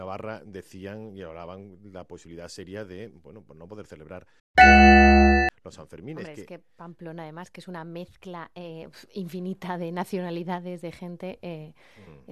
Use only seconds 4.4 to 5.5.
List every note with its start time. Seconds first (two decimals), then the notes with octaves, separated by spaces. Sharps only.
4.58 C#2 F#5 A6 B6 E7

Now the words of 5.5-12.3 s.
los Sanfermines. Es que Pamplona además que es una mezcla infinita de nacionalidades, de gente, eh, mm.